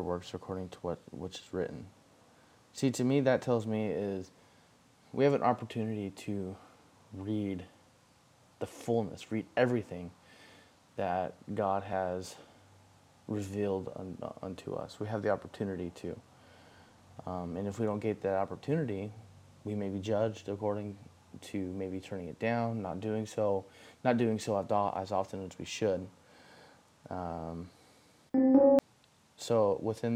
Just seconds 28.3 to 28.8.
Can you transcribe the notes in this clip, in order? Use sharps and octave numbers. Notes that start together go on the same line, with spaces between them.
C4
C#4